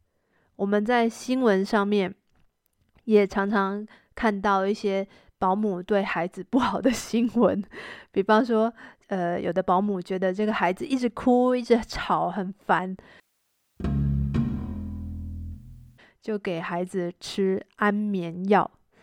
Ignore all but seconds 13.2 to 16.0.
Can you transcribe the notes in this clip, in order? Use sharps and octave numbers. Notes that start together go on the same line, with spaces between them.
C#2 F3
E1 A#3